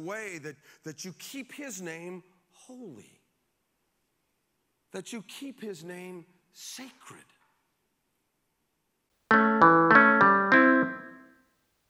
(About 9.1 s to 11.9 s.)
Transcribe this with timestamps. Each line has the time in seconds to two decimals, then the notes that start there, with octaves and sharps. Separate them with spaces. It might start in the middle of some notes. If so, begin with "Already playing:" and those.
9.31 A3 C#4
9.62 E3
9.91 A3 C#4
10.21 G3
10.52 C4 E4